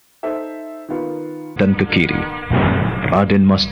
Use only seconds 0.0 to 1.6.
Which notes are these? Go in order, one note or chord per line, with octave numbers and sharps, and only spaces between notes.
D#4 A4 C5 E5
D#3 B3 F4 A#4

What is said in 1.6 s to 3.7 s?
dan ke kiri. Raden Mas